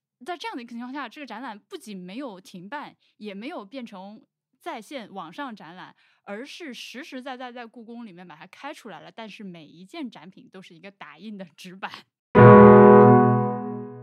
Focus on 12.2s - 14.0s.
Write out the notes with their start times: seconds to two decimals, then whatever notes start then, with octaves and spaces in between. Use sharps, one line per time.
12.35 B2 G#3 B3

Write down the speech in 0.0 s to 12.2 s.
在这样的一个情况下，这个展览不仅没有停办，也没有变成在线网上展览，而是实实在在在故宫里面把它开出来了。但是每一件展品都是一个打印的纸板。